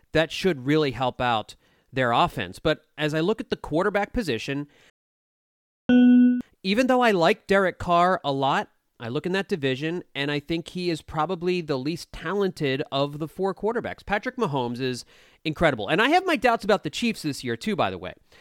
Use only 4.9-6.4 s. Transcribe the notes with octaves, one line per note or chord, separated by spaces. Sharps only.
B3